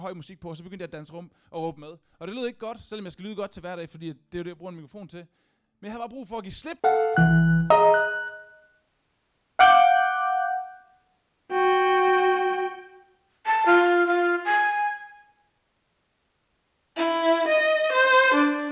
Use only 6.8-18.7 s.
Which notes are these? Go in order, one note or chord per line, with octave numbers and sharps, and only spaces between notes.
A4 F5 F#5
C2 E3 F#6
G#4 D#5 A#5
F#6
F5 F#5 D6 F#6 G6
F#4 G5
A5
F4
F4
G#5
E4
D#5
C5
D4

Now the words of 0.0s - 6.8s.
høj musik på, og så begyndte jeg at danse rum og råbe med. Og det lød ikke godt, selvom jeg skal lyde godt til hverdag, fordi det er jo det, jeg bruger en mikrofon til. Men jeg havde bare brug for at give slip